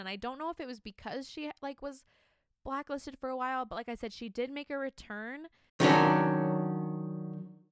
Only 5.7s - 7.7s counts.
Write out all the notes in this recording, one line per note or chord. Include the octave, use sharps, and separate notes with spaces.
D#3 F#3 C#4 D4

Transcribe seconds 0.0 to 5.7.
And I don't know if it was because she like was blacklisted for a while but like I said she did make a return.